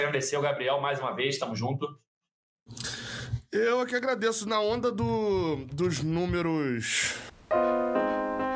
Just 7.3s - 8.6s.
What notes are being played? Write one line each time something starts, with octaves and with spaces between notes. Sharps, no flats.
B3 F4 C5 D#5
G#3 C4 D#4
C4